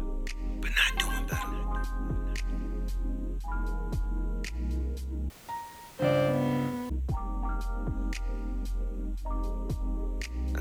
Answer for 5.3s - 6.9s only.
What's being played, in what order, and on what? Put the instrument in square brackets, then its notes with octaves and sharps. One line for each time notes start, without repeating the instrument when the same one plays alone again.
[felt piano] A#5
[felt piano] C#2 G2 [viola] C5 D5
[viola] B3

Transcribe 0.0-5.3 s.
but not doing better.